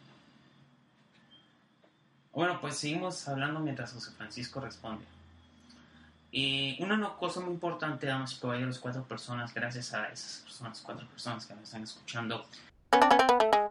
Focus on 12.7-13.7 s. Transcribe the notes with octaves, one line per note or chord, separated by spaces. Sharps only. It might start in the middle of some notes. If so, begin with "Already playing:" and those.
B3 C#4
C4 D4
B3 C#4
C4
B3
A3
G#3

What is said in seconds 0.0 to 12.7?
Bueno, pues seguimos hablando mientras José Francisco responde. Eh, una cosa muy importante, damas y caballeros, cuatro personas, gracias a esas personas, cuatro personas que me están escuchando.